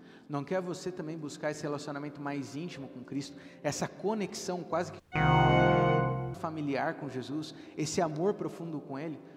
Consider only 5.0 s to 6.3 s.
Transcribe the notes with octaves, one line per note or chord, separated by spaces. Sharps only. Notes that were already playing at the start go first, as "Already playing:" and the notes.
C2 D#3 F3 A#3 F#5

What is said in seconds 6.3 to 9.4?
familiar com Jesus, esse amor profundo com Ele?